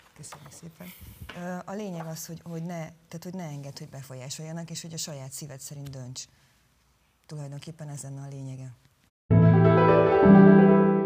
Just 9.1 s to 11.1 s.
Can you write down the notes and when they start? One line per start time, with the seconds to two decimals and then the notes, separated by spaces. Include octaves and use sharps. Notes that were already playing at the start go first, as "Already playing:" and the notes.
9.30 A2 E3 B3 E4 A4
9.42 E4
9.53 G4
9.64 E4 A4
9.76 G4 B4
9.88 A4 D5
10.06 A4
10.12 G4
10.23 E3 G3 D4 E4
10.35 G4
10.46 E4 A4
10.58 G4 B4
10.69 E4 A4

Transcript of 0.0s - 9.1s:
Köszönjük szépen. A lényeg az, hogy, hogy, ne, tehát, hogy ne engedd, hogy befolyásoljanak, és hogy a saját szíved szerint dönts. Tulajdonképpen ez lenne a lényege.